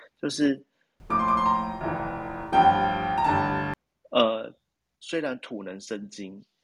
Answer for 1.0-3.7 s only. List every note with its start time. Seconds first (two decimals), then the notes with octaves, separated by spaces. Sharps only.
1.10 A#1 A2 F3 D6
1.19 C6
1.28 D6
1.37 C6
1.46 A#5
1.81 F1 F2 E3
2.52 A1 G2 F3 G5
3.18 A#5
3.24 A1 G2 D3 A5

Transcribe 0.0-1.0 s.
就是，